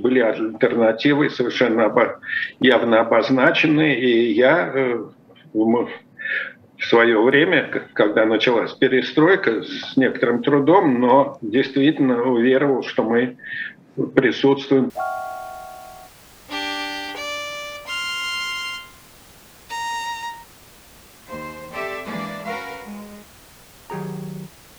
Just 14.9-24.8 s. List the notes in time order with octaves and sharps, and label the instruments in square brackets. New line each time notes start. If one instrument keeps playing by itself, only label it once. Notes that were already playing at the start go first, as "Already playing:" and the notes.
[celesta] D#5 E5 F#5 G5 C#6 F6
[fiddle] D4 G4
D5
C6 F6
A#5
[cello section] D#2 C5
C4 G4 A4 D5 E5
E3 G#3 A#3 D4 D5
C#4 F#4 A#4 B4 F5
G#3
[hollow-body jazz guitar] D#3 F#3 G4 G#4 A#5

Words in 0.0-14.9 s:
были альтернативы совершенно явно обозначены. И я э, в свое время, когда началась перестройка, с некоторым трудом, но действительно уверовал, что мы присутствуем